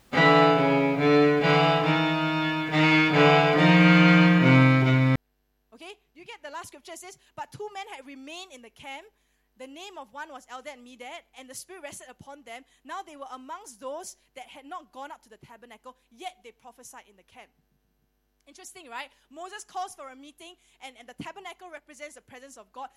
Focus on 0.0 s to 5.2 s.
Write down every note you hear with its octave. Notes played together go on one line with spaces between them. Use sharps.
D3 E3
C#3
D3
D3 E3
D#3
D#3
D3 E3
D#3 F3
C3
C3